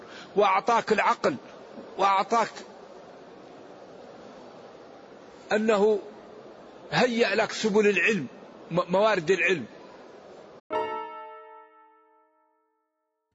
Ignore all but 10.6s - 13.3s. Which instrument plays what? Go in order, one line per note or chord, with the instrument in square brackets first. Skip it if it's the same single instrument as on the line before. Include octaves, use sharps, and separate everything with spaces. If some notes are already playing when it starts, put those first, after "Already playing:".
[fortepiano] D#4 A4 A#5